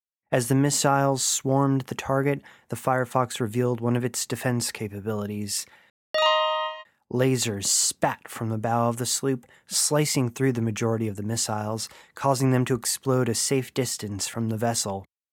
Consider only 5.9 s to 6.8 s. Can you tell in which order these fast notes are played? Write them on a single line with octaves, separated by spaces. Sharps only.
D#5 D#6 A#5 C6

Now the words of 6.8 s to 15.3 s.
Lasers spat from the bow of the sloop, slicing through the majority of the missiles, causing them to explode a safe distance from the vessel.